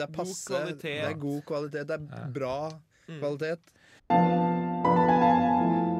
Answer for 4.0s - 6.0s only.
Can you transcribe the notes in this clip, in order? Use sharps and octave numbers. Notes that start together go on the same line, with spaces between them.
C3 F3 B3 D4 F5 A5
C3 F3 B3 D4 B5
A5
G#5
F5 A5
F3 A3 E4